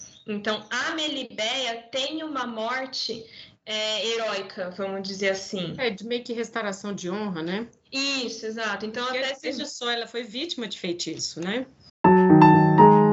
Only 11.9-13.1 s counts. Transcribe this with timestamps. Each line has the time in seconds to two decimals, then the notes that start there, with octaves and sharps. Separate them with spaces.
12.04 F#3 A5
12.29 D#3
12.41 A5
12.54 D#3
12.78 G#3 A#5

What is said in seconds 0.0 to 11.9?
Então, a Melibeia tem uma morte é, heróica, vamos dizer assim. É, de meio que restauração de honra, né? Isso, exato. Então, Porque até seja se... só, ela foi vítima de feitiço, né?